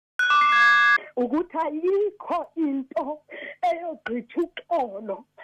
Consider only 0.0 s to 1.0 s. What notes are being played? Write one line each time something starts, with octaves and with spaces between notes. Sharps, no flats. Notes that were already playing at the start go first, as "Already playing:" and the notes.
F#6
D6
C7
G#6